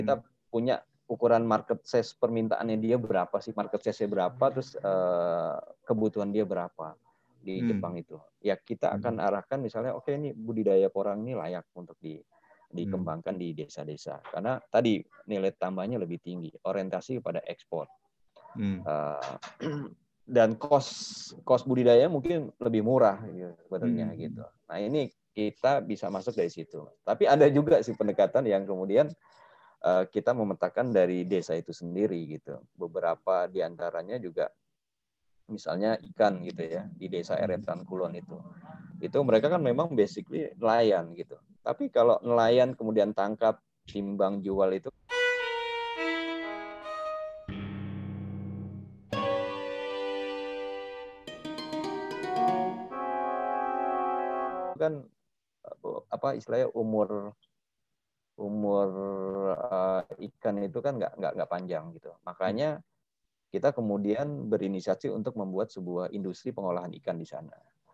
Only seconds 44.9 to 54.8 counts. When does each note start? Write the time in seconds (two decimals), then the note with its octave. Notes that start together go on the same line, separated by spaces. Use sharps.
45.10 B4
45.40 A#4
45.97 E4
46.43 G#3
46.83 D#5
47.48 G2 C3 D#3
49.13 D4 G4 B4 C#5
51.27 D#5
51.45 D#4
51.58 C6
51.73 D#4
51.84 G4
52.11 B4
52.23 F#4
52.36 A#3
52.48 F#3
52.91 C4 C#4 F#4 G#4 E5 G5
54.50 F#3 C4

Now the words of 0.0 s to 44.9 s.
kita punya ukuran market size permintaannya dia berapa sih, market size-nya berapa, terus uh, kebutuhan dia berapa di hmm. Jepang itu. Ya kita hmm. akan arahkan misalnya, oke okay, ini budidaya porang ini layak untuk di dikembangkan di desa-desa. Karena tadi nilai tambahnya lebih tinggi orientasi pada ekspor. Hmm. uh, dan kos kos budidaya mungkin lebih murah gitu, sebenarnya hmm. gitu. Nah ini kita bisa masuk dari situ. Tapi ada juga sih pendekatan yang kemudian uh, kita memetakan dari desa itu sendiri gitu. Beberapa di antaranya juga misalnya ikan gitu ya di desa Eretan Kulon itu. Itu mereka kan memang basically nelayan gitu tapi kalau nelayan kemudian tangkap timbang jual itu